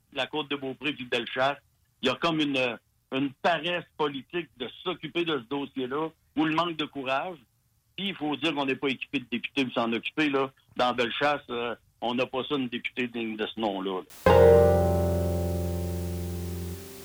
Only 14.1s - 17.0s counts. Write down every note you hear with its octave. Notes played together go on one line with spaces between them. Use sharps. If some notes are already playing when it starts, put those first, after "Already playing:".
F2 C3 F#3 G3 G#4 A#4 C5